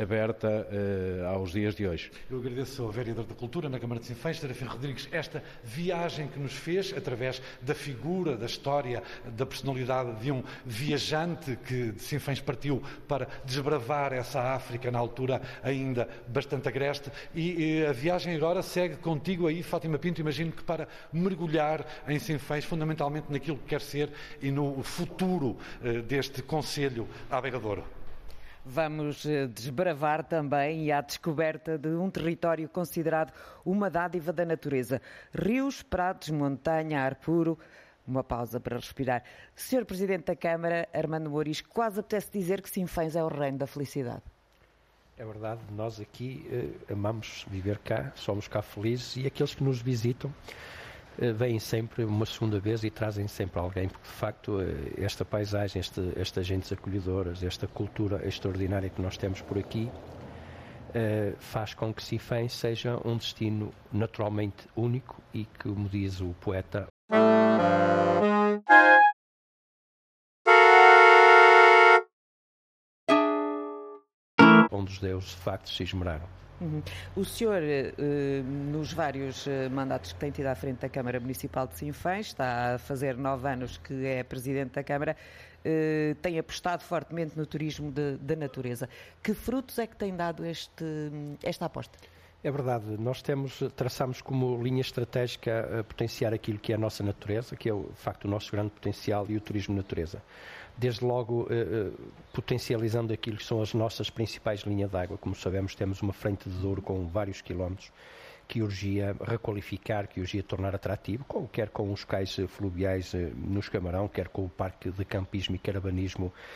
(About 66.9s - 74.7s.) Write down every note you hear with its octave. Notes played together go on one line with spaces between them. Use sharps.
A2 G3 A3
G2 F3
G#3
D#4 F4 C5 G#5
F#4 A4 A#4 F5 F#5
D4 G#4 E5
E3 A3 C#4 E4 A#4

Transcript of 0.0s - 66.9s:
aberta eh, aos dias de hoje. Eu agradeço ao Vereador da Cultura na Câmara de Sinfãs, Serafim Rodrigues, esta viagem que nos fez através da figura, da história, da personalidade de um viajante que de Sinfãs partiu para desbravar essa África na altura ainda bastante agreste. E, e a viagem agora segue contigo aí, Fátima Pinto, imagino que para mergulhar em Sinfãs, fundamentalmente naquilo que quer ser e no futuro eh, deste Conselho à Beira Douro. Vamos eh, desbravar também à descoberta de um território considerado uma dádiva da natureza. Rios, prados, montanha, ar puro. Uma pausa para respirar. Senhor Presidente da Câmara, Armando Mouris, quase apetece dizer que Sinfãs é o reino da felicidade. É verdade, nós aqui eh, amamos viver cá, somos cá felizes e aqueles que nos visitam eh, vêm sempre uma segunda vez e trazem sempre alguém, porque de facto eh, esta paisagem, este, estas gentes acolhedoras, esta cultura extraordinária que nós temos por aqui, eh, faz com que Sinfãs seja um destino naturalmente único e, como diz o poeta,